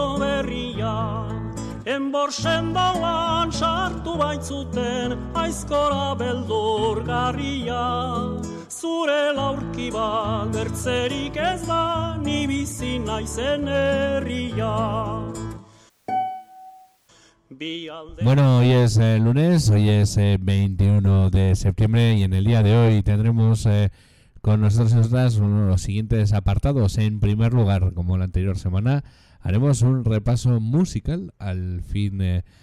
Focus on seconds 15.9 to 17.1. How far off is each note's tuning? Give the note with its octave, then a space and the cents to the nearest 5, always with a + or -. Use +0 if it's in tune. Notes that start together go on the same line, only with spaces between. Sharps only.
F#5 +30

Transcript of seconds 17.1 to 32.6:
Bueno, hoy es eh, lunes, hoy es eh, 21 de septiembre y en el día de hoy tendremos eh, con nosotros nosotras uno de los siguientes apartados. En primer lugar, como la anterior semana, haremos un repaso musical al fin eh,